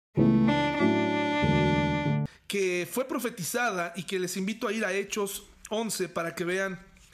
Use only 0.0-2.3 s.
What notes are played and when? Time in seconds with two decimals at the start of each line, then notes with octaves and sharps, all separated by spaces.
0.16 C#2 C#3 E3 A3 B3
0.48 D4
0.79 A2 F#3 C#4 D4
1.42 E1 D2 D3 F#3
2.05 D3 A3